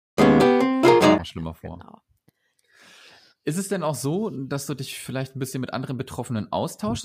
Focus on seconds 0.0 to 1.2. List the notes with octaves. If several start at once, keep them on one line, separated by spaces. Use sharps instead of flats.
D#2 G#3 B3 C#4
B3 G4
C4
E4 F4 G#4 A#4
F#2 F#3 G#3 D#4 G#4 D5